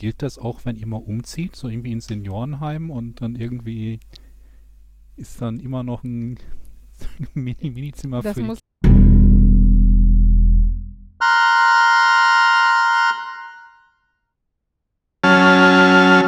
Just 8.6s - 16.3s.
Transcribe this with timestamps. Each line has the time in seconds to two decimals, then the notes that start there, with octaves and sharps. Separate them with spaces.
8.84 E1 G3
11.21 A#5 C6 F6 F#6
15.24 F#3 C#4 A5 F6